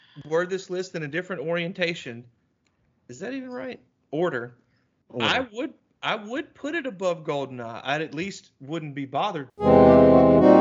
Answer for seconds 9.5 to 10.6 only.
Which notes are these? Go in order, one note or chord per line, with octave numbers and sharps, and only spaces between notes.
E2 C3 E3 G#3 C4 G#4
G4
F#4
A#2 G3 C4 D#4 F#4